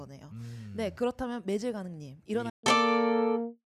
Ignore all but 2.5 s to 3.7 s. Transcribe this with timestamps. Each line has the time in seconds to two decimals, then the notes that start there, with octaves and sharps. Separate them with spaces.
2.66 A#3 A4 C5 D5